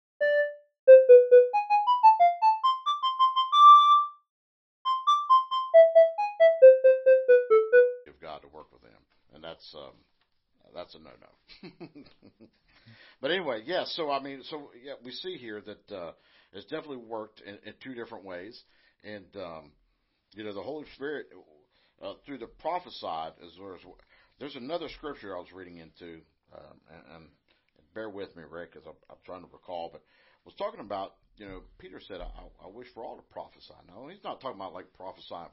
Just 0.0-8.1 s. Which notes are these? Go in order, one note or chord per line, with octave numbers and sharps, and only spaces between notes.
D5
C5
B4
B4
G#5
G#5
B5
A5
F5
A5
C6
D6
C6
C6
C6
D6
C6
D6
C6
C6
E5
E5
G#5
E5
C5
C5
C5
B4
A4
B4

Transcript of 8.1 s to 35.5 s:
of God to work with them, and that's um, that's a no-no. but anyway, yeah. So I mean, so yeah, we see here that uh, it's definitely worked in, in two different ways, and um, you know, the Holy Spirit uh, through the prophesied as well as there's another scripture I was reading into, um, and, and bear with me, Rick, because I'm, I'm trying to recall, but was talking about, you know, Peter said, I, I wish for all to prophesy. Now, he's not talking about like prophesying